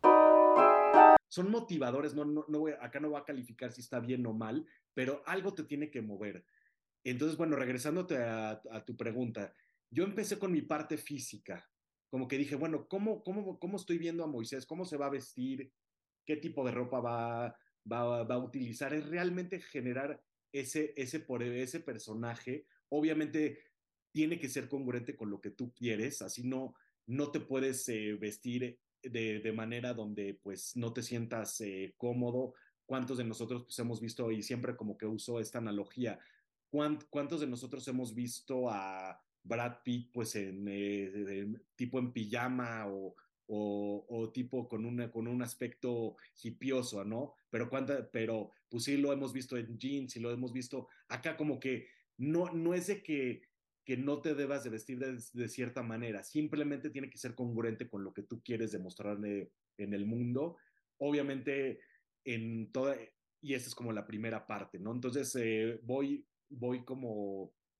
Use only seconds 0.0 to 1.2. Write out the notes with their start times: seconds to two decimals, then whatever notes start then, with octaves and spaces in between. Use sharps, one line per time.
0.04 D#4 F#4 B4 D5
0.56 G#4 E5 G5 C6
0.94 D#4 G4 F#5 A5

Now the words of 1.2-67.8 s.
Son motivadores, no, no, no voy, acá no va a calificar si está bien o mal, pero algo te tiene que mover. Entonces, bueno, regresándote a, a tu pregunta, yo empecé con mi parte física, como que dije, bueno, ¿cómo, cómo, ¿cómo estoy viendo a Moisés? ¿Cómo se va a vestir? ¿Qué tipo de ropa va, va, va a utilizar es realmente generar ese, ese, por ese personaje. Obviamente tiene que ser congruente con lo que tú quieres, así no, no te puedes eh, vestir de, de, manera donde pues no te sientas eh, cómodo. ¿Cuántos de nosotros pues, hemos visto, y siempre como que uso esta analogía, ¿cuántos de nosotros hemos visto a Brad Pitt pues en, eh, tipo en pijama o, o, o, tipo con, una, con un aspecto hipioso, ¿no? Pero, cuánta, pero pues sí lo hemos visto en jeans y lo hemos visto acá como que no, no es de que, que no te debas de vestir de, de cierta manera, simplemente tiene que ser congruente con lo que tú quieres demostrar en el mundo. Obviamente, en toda, y esa es como la primera parte, ¿no? Entonces, eh, voy, voy como